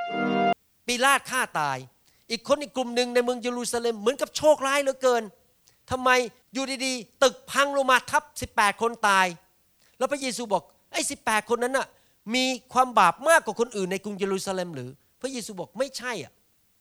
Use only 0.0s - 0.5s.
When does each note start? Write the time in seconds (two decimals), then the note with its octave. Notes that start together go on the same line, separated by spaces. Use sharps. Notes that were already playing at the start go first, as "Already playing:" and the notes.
Already playing: F5
0.10 D#3 G3 B3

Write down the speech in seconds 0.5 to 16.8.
ปีลาตฆ่าตายอีกคนอีกกลุ่มหนึ่งในเมืองเยรูซาเล็มเหมือนกับโชคร้ายเหลือเกินทำไม อยู่ดีๆ ตึกพังลงมาทับ 18 คนตาย แล้วพระเยซูบอกไอ้สิคนนั้นน่ะมีความบาปมากกว่าคนอื่นในกรุงเยรูซาเล็มหรือพระเยซูบอกไม่ใช่อะ